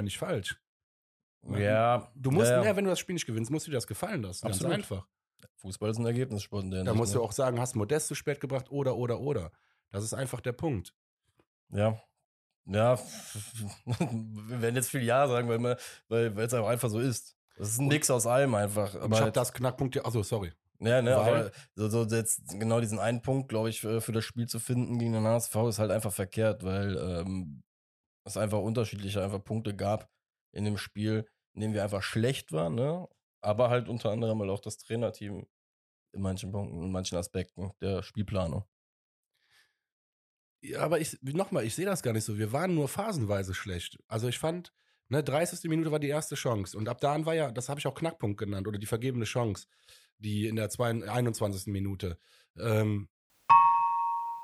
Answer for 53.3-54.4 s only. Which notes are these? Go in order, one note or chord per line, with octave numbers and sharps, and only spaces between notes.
A#5 C#6